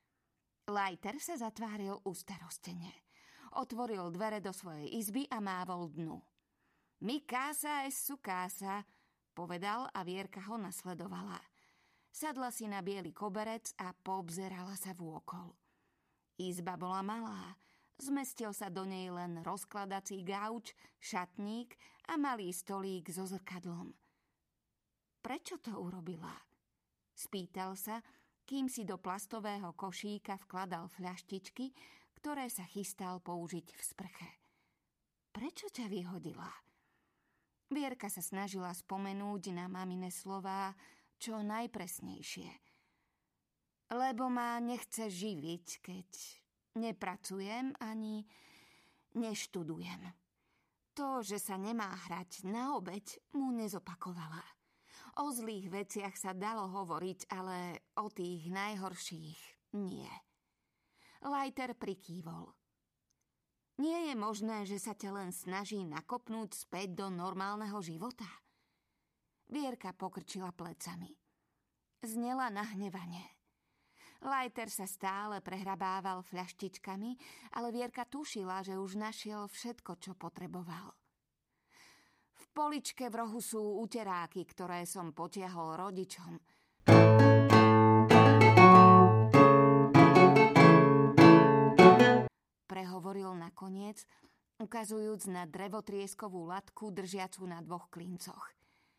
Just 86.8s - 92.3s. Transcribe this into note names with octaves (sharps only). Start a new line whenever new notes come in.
A2 E3 A3 E4
C#4
A2 A3
A2 E3 A3 E4
C#4
A3 A4
F#3 F#4
A2 A3
C#3 A3
C#3 E3 A3 E4
F#3 F#4
A3 A4
C#3 E3 A3 E4
C#3 E3 A3 E4
B2 F#3 A3 F#4
B3 B4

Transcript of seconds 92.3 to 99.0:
Prehovoril nakoniec, ukazujúc na drevotrieskovú latku držiacu na dvoch klincoch–